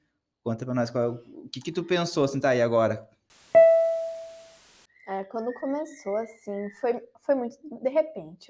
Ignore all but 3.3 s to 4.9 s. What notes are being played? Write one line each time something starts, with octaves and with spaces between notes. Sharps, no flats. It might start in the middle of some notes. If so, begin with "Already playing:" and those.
E5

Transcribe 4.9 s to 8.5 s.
É, quando começou, assim, foi, foi muito de repente.